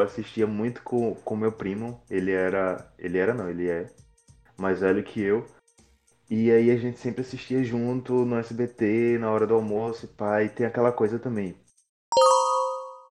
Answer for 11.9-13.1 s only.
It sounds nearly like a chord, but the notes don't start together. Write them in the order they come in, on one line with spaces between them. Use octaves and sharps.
A#5 C5 D#6 C#6 B5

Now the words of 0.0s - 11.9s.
assistia muito com o meu primo. Ele era. Ele era não, ele é mais velho que eu. E aí a gente sempre assistia junto no SBT, na hora do almoço, pai. Tem aquela coisa também.